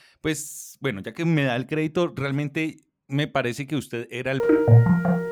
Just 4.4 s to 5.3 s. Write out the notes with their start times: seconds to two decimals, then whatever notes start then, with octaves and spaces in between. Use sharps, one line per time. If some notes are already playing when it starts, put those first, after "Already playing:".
Already playing: A#4
4.49 D#4
4.68 A#2
4.86 F3
5.05 F3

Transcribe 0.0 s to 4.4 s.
pues, bueno, ya que me da el crédito, realmente me parece que usted era el